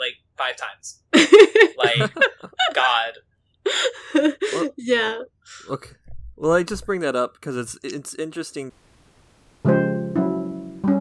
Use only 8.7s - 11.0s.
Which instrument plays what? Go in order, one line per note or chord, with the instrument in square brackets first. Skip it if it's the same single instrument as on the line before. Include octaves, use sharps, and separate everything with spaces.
[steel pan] C#3 F3 G#3 G4 C5
F#3 C#4 E4
G3 C#4